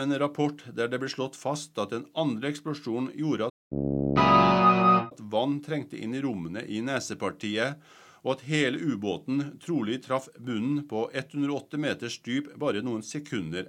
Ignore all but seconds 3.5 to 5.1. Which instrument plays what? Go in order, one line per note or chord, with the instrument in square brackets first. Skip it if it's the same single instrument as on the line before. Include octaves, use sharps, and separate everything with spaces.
[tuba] C#2
[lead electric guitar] A#2 [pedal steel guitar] F#3 E5 B5 [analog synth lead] D#6